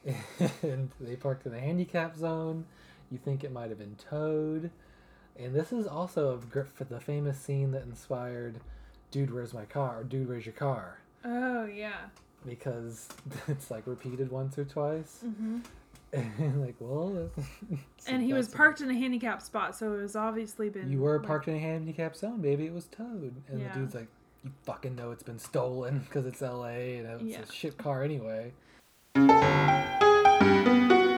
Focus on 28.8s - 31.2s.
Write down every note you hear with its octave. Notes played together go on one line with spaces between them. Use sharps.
C#3
A4
G1
G5
G#4
G5
G2
B3
F#4